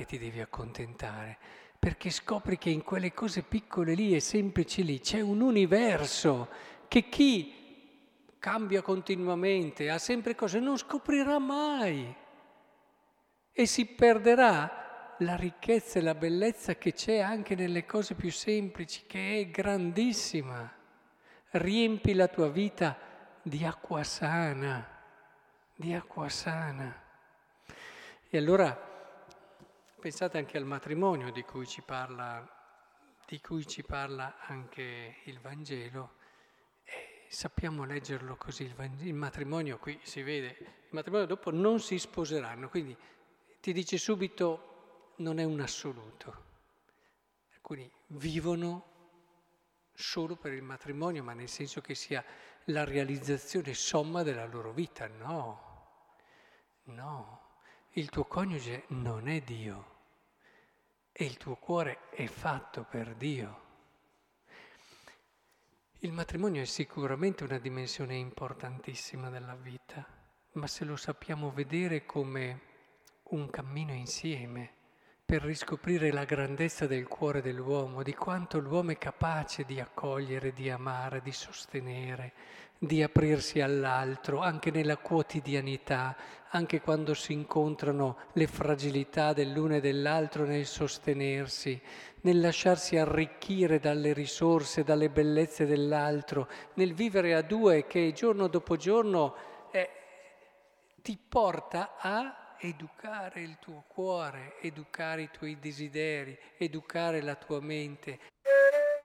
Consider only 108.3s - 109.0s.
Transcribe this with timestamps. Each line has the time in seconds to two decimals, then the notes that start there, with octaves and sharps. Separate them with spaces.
108.47 C#5
108.72 D5